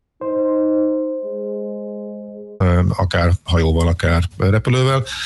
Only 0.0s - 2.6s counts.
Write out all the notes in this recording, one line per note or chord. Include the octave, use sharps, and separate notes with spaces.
D#4 C5
G#3